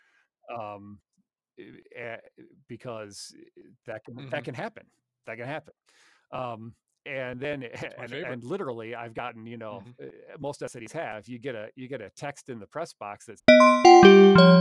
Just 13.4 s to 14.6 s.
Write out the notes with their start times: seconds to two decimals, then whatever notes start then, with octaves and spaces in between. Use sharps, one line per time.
13.48 B3 D#5 D7
13.60 C6
13.85 F4 F#5 G5
14.03 G3 G4
14.35 F3 C#5